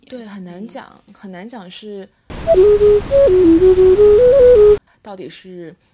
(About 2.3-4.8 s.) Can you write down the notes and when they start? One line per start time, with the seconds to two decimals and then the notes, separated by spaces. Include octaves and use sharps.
2.47 E5
2.56 F#4
2.63 G#4
2.80 G#4
3.11 C#5
3.28 F#4
3.44 E4
3.60 F#4
3.76 F#4
3.97 G#4
4.18 B4
4.32 C#5
4.40 B4
4.56 G#4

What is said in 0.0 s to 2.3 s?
对，很难讲，很难讲是